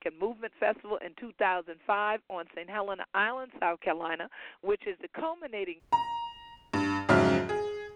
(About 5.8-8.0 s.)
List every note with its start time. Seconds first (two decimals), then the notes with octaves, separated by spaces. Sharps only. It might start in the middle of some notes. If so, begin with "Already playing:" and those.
5.92 A#5
6.74 G2
7.09 F2 G#2 C#3 F#3 E5 F6
7.49 G#4